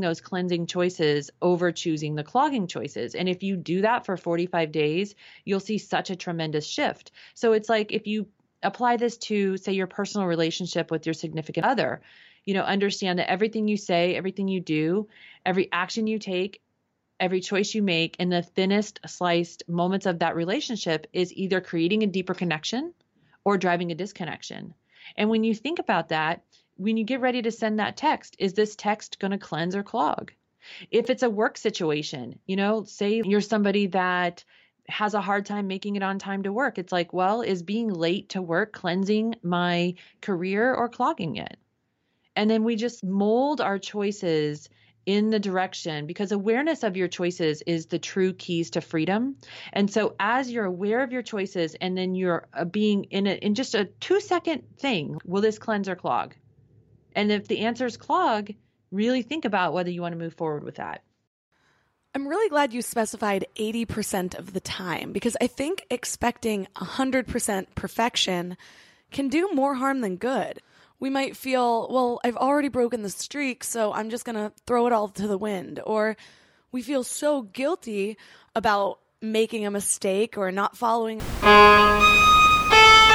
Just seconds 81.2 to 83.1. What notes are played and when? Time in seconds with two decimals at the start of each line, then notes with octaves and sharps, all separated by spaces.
81.43 G#3
82.01 D#6
82.71 A4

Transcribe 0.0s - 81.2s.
those cleansing choices over choosing the clogging choices. And if you do that for 45 days, you'll see such a tremendous shift. So it's like if you apply this to, say, your personal relationship with your significant other, you know, understand that everything you say, everything you do, every action you take, every choice you make in the thinnest sliced moments of that relationship is either creating a deeper connection or driving a disconnection. And when you think about that, when you get ready to send that text, is this text going to cleanse or clog? If it's a work situation, you know, say you're somebody that has a hard time making it on time to work. It's like, well, is being late to work cleansing my career or clogging it? And then we just mold our choices in the direction because awareness of your choices is the true keys to freedom. And so as you're aware of your choices and then you're uh, being in a, in just a 2 second thing, will this cleanse or clog? And if the answer is clog, really think about whether you want to move forward with that. I'm really glad you specified 80% of the time because I think expecting 100% perfection can do more harm than good. We might feel, well, I've already broken the streak, so I'm just going to throw it all to the wind. Or we feel so guilty about making a mistake or not following